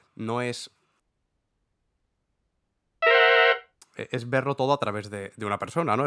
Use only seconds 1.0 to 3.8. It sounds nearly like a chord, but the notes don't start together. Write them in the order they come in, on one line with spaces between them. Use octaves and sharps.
E5 A#4 C5 F#5